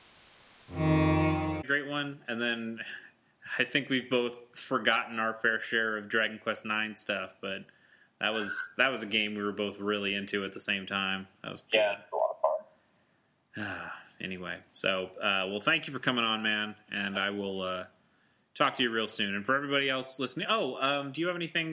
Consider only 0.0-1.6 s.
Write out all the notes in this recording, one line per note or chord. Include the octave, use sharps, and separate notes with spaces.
F2 D#3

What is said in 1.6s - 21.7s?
great one. And then I think we've both forgotten our fair share of Dragon Quest Nine stuff, but that was that was a game we were both really into at the same time. That was. Yeah, a lot of fun. anyway, so uh, well, thank you for coming on, man, and I will uh, talk to you real soon. And for everybody else listening, oh, um, do you have anything